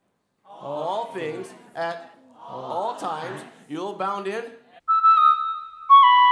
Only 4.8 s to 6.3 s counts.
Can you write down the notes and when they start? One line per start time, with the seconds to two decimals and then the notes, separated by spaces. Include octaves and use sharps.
4.88 E6
5.03 E6
5.17 D#6
5.90 C#6
6.03 B5